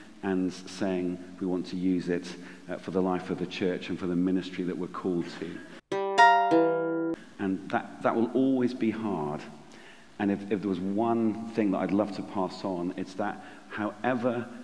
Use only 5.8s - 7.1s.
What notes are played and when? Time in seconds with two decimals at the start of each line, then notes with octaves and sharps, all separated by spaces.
5.92 G3
6.18 F5 A#5
6.51 E3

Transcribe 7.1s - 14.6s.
And that, that will always be hard. And if, if there was one thing that I'd love to pass on, it's that however